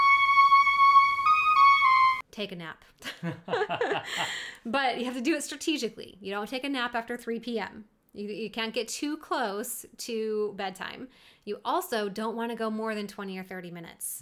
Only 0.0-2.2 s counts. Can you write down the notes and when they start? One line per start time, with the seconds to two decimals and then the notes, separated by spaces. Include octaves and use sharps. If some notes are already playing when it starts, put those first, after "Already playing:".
Already playing: C#6
1.26 D#6
1.56 C#6
1.85 C6